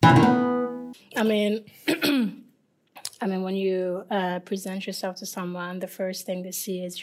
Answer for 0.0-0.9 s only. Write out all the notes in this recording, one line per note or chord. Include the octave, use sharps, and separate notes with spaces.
E3
C3
D#3
B3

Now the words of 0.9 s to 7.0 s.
I mean, I mean, when you uh, present yourself to someone, the first thing they see is